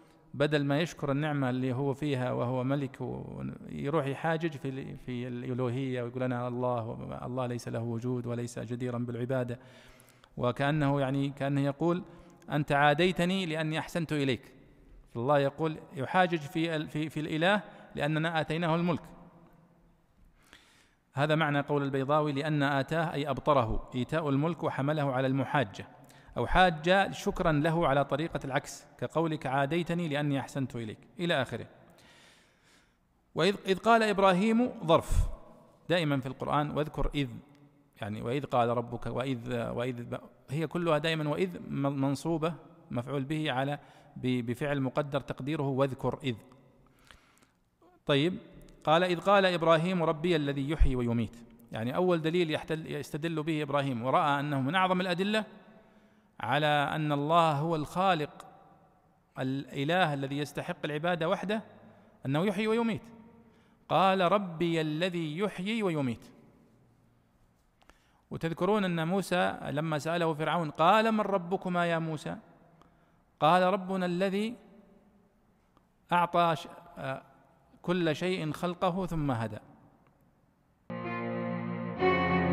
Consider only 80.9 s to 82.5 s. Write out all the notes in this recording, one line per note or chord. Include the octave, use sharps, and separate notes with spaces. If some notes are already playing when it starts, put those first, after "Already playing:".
Already playing: A#2 F3
F4
F2 C#3 F3 F#4